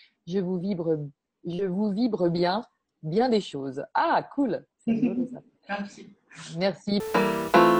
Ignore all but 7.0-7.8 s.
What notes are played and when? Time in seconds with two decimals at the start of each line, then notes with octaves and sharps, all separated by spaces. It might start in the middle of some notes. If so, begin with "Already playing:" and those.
Already playing: A4
7.14 E3 G3 A#3
7.54 E3 A3 C4 F4